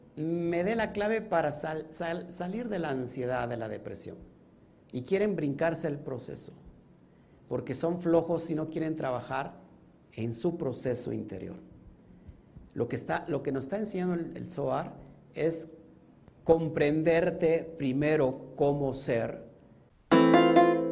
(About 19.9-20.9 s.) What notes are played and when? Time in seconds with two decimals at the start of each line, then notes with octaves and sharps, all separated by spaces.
20.11 E3 A3 C4
20.34 F4
20.56 F4